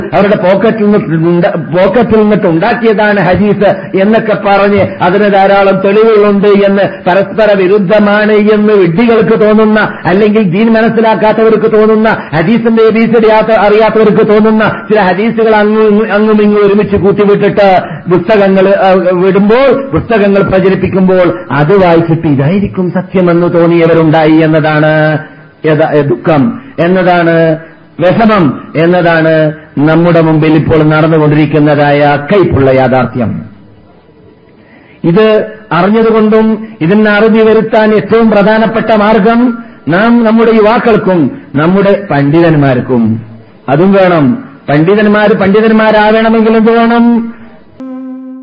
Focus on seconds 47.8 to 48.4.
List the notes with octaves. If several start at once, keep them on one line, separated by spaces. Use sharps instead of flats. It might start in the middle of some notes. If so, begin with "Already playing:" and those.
Already playing: C4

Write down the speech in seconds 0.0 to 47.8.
അവരുടെ പോക്കറ്റിൽ നിന്ന് പോക്കറ്റിൽ നിന്നിട്ട് ഉണ്ടാക്കിയതാണ് ഹദീസ് എന്നൊക്കെ പറഞ്ഞ് അതിന് ധാരാളം തെളിവുകളുണ്ട് എന്ന് പരസ്പര വിരുദ്ധമാണ് എന്ന് വിഡ്ഢികൾക്ക് അല്ലെങ്കിൽ ദീൻ മനസ്സിലാക്കാത്തവർക്ക് തോന്നുന്ന ഹദീസിന്റെ എബീസിയുടെ അറിയാത്തവർക്ക് തോന്നുന്ന ചില ഹദീസുകൾ അങ്ങും അങ്ങും ഇങ്ങും ഒരുമിച്ച് കൂട്ടിവിട്ടിട്ട് പുസ്തകങ്ങൾ വിടുമ്പോൾ പുസ്തകങ്ങൾ പ്രചരിപ്പിക്കുമ്പോൾ അത് വായിച്ചിട്ട് ഇതായിരിക്കും സത്യമെന്ന് തോന്നിയവരുണ്ടായി എന്നതാണ് ദുഃഖം. എന്നതാണ് വിഷമം. എന്നതാണ് നമ്മുടെ മുമ്പിൽ ഇപ്പോൾ നടന്നുകൊണ്ടിരിക്കുന്നതായ കൈപ്പുള്ള യാഥാർത്ഥ്യം. ഇത് അറിഞ്ഞതുകൊണ്ടും ഇതിന് അറുതി വരുത്താൻ ഏറ്റവും പ്രധാനപ്പെട്ട മാർഗം നാം നമ്മുടെ യുവാക്കൾക്കും നമ്മുടെ പണ്ഡിതന്മാർക്കും. അതും വേണം. പണ്ഡിതന്മാർ പണ്ഡിതന്മാരാവണമെങ്കിൽ എന്ത് വേണം?